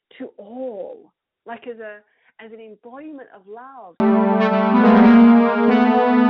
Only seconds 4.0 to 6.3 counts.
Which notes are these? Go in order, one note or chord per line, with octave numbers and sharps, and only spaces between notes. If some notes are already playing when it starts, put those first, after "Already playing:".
Already playing: G3 A3
G3 A3
G3 A3
G3 A3
A3 B3
G#3 A#3
G3 A3
G#3 A#3
A3 B3